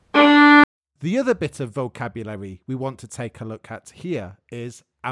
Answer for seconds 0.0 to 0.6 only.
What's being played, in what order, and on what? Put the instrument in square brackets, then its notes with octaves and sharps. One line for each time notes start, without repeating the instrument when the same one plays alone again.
[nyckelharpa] D4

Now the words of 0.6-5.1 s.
The other bit of vocabulary we want to take a look at here is a